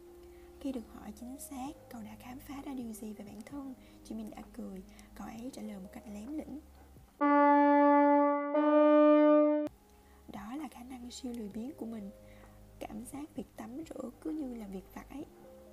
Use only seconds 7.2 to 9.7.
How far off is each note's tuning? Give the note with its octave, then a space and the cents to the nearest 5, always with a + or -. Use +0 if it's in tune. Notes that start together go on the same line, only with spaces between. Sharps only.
D4 -35
D4 +35